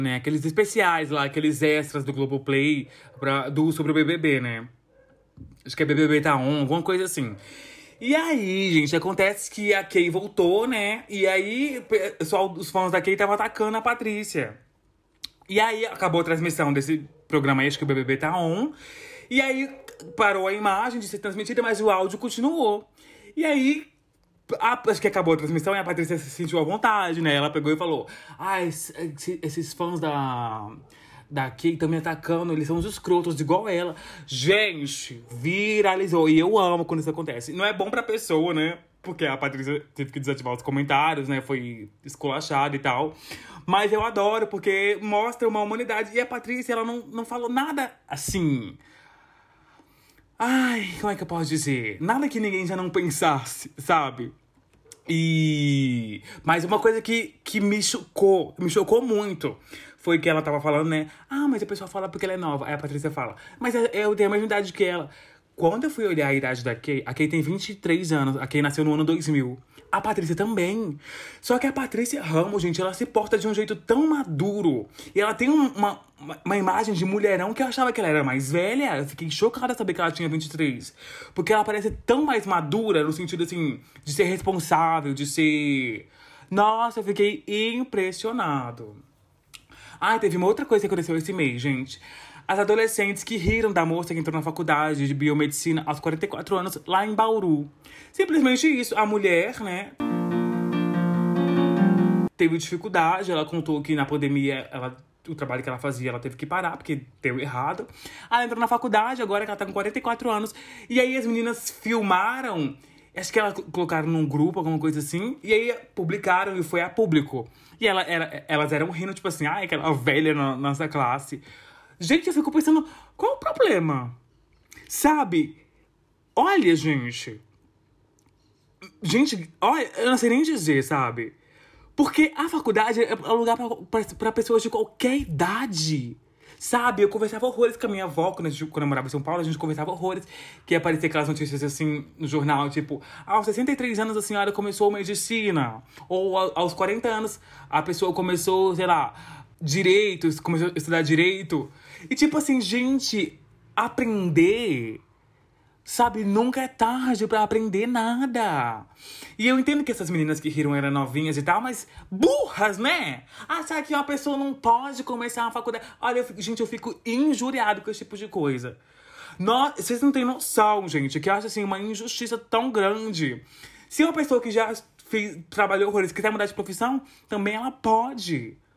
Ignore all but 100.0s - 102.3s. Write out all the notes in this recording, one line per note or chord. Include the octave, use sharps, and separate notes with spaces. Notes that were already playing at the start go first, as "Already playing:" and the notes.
Already playing: A#2 D4
F3
A#2
F3
F3 D4
F3
A#2
F3 C#4
D4
A#2 C#4
F3 G3
A#2